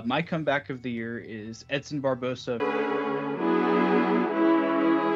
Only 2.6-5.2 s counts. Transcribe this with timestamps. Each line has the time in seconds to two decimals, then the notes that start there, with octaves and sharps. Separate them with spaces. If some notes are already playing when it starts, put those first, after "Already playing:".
Already playing: D3 A3 C#4 G#4 B4
3.38 F#3 B3 D4 E4 G#4
4.31 E3 G#3 C#4 E4
4.77 E4 G#4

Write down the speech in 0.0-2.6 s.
my comeback of the year is Edson Barbosa